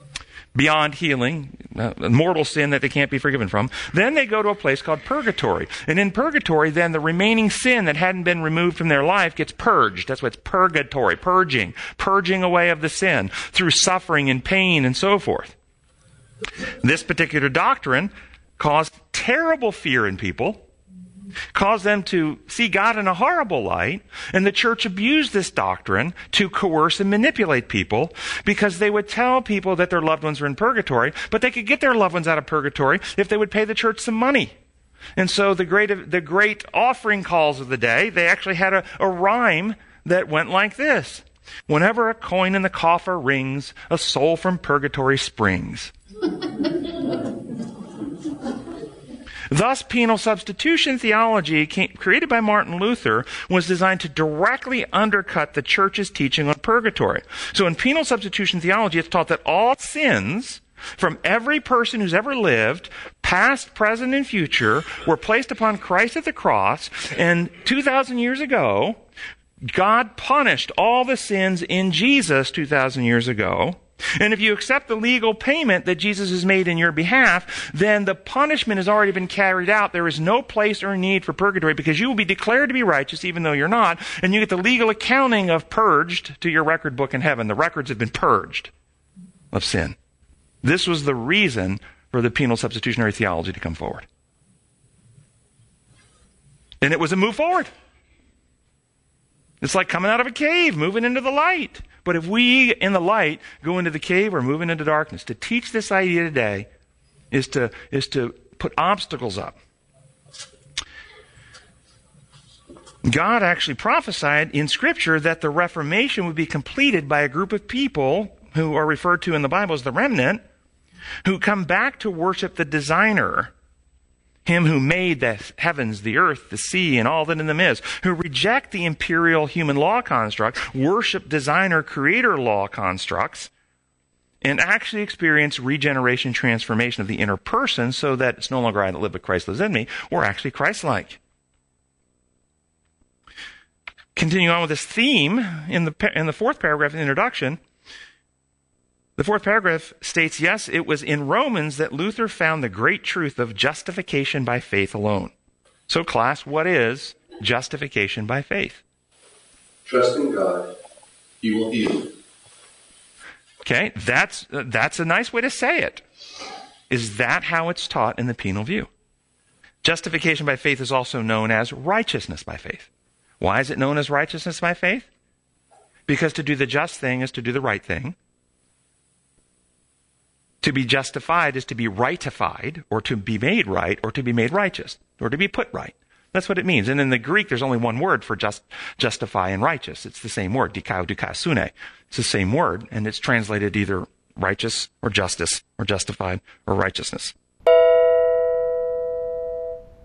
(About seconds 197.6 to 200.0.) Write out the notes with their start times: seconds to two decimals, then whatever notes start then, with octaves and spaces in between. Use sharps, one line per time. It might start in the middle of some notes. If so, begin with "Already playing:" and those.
197.67 B4 E5